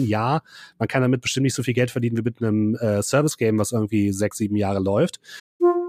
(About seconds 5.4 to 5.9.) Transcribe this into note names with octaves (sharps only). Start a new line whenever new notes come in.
F4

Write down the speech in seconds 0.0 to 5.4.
Ja, man kann damit bestimmt nicht so viel Geld verdienen wie mit einem äh, Service-Game, was irgendwie sechs, sieben Jahre läuft.